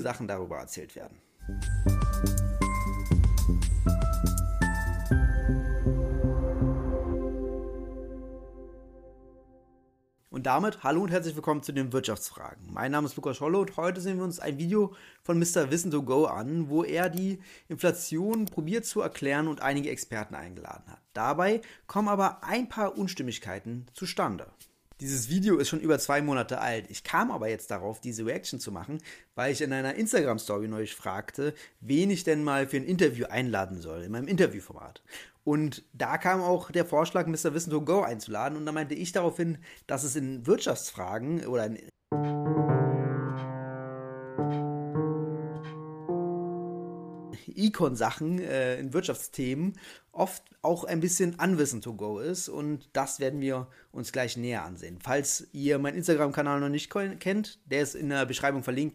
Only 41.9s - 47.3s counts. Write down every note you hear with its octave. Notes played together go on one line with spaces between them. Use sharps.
D3
D#3
D3
C3
D3
D#3
F3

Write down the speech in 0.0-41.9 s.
Sachen darüber erzählt werden. Und damit hallo und herzlich willkommen zu den Wirtschaftsfragen. Mein Name ist Lukas Scholle und heute sehen wir uns ein Video von Mr. Wissen to Go an, wo er die Inflation probiert zu erklären und einige Experten eingeladen hat. Dabei kommen aber ein paar Unstimmigkeiten zustande. Dieses Video ist schon über zwei Monate alt. Ich kam aber jetzt darauf, diese Reaction zu machen, weil ich in einer Instagram-Story neulich fragte, wen ich denn mal für ein Interview einladen soll, in meinem Interviewformat. Und da kam auch der Vorschlag, Mr. Wissen to Go einzuladen. Und da meinte ich daraufhin, dass es in Wirtschaftsfragen oder in